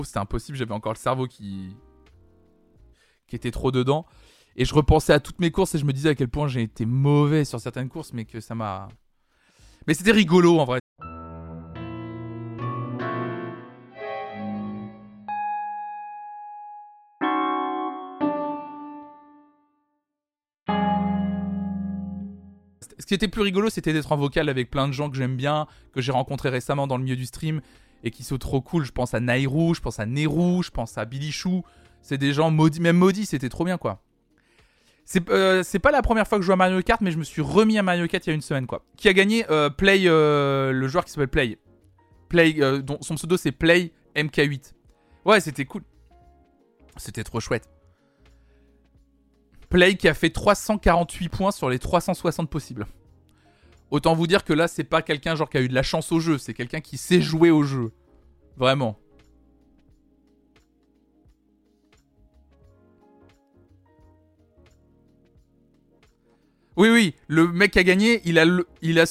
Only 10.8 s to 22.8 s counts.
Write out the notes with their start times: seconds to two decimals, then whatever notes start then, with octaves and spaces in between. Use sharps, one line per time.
11.01 E2 E6
11.75 A#2 F3 E4
12.58 B2 C#4 D5
12.99 F3 A3 E4 F#4 C5
13.95 G#4 C#5 D#5 E5 G5
14.32 G#1 A#2 C#5
15.28 G#5
17.21 C#4 D#4 F#4 F#5 C6 C#6
18.21 D4
20.68 F2 G3 G#4 D#5 G#5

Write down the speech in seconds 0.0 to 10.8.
C'était impossible. J'avais encore le cerveau qui. qui était trop dedans. Et je repensais à toutes mes courses et je me disais à quel point j'ai été mauvais sur certaines courses, mais que ça m'a. Mais c'était rigolo en vrai.